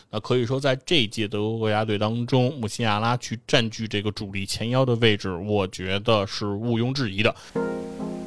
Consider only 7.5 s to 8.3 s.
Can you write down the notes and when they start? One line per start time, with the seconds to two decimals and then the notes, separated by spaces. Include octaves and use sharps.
7.55 F3 G#3 C4 A#4
7.99 F3 G#3 C4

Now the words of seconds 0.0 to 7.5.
那可以说在这届德国国家队当中，穆西亚拉去占据这个主力前腰的位置，我觉得是毋庸置疑的。